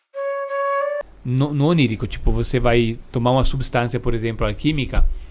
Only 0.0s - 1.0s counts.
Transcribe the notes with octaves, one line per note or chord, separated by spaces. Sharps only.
C#5
C#5
D5